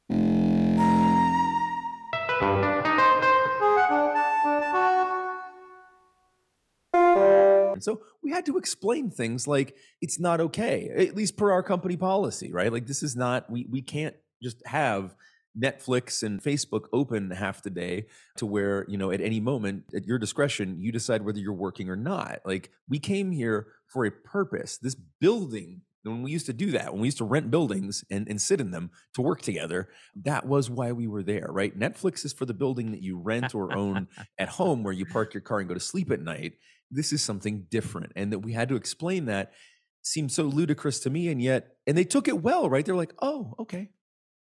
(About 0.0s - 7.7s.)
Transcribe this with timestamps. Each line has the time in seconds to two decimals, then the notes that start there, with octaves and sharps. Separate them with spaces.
0.10 F1
0.78 A#5
2.13 E5
2.29 B4
2.42 G2
2.63 D4
2.85 D#4
2.98 C5
3.22 C5
3.61 G#4
3.76 F#5
3.90 D4
4.15 A5
4.44 D4
4.61 A5
4.73 F#4
6.94 F4
7.15 G3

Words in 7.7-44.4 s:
And so we had to explain things like it's not okay, at least per our company policy, right? Like this is not, we we can't just have Netflix and Facebook open half the day to where, you know, at any moment at your discretion, you decide whether you're working or not. Like we came here for a purpose. This building, when we used to do that, when we used to rent buildings and, and sit in them to work together, that was why we were there, right? Netflix is for the building that you rent or own at home where you park your car and go to sleep at night. This is something different. And that we had to explain that seemed so ludicrous to me. And yet, and they took it well, right? They're like, oh, okay,